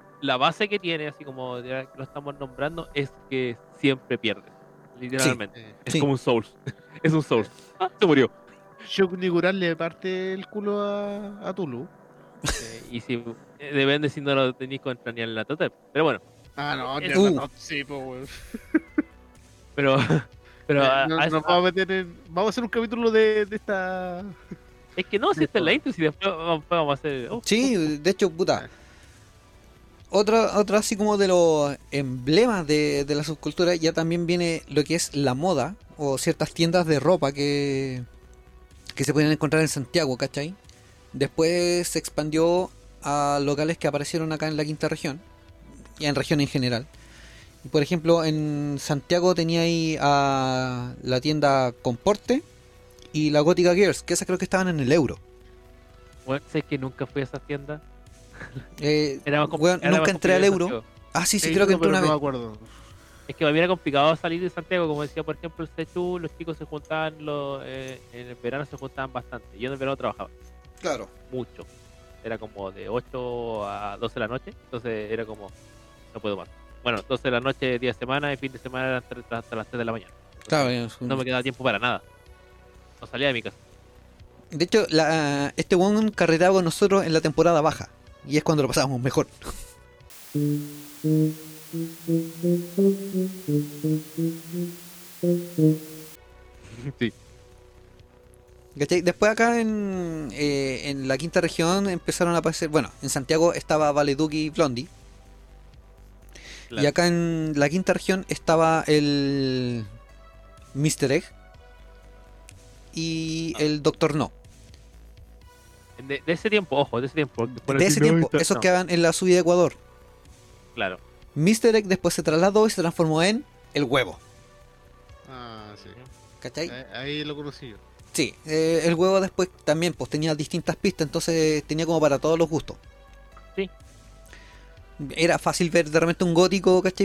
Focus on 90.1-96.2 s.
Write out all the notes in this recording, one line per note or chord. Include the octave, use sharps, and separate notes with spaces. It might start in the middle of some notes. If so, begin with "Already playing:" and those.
D3
D#3
E3
E3
F3
G3
F#3
D3
D#3
E3
F3
F3
D#3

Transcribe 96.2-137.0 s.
Sí. ¿Cachai? Después acá en, eh, en la quinta región empezaron a aparecer... Bueno, en Santiago estaba Valeduki y Blondie. Y acá en la quinta región estaba el Mr. Egg y Ah. el Doctor No. De, de ese tiempo, ojo, de ese tiempo. De ese tiempo, esos no, quedaban en la subida de Ecuador. Claro. Mr. Egg después se trasladó y se transformó en el huevo. Ah, sí. ¿Cachai? Ahí, ahí lo conocí yo. Sí, eh, el huevo después también pues tenía distintas pistas, entonces tenía como para todos los gustos. Sí. Era fácil ver de repente un gótico, ¿cachai?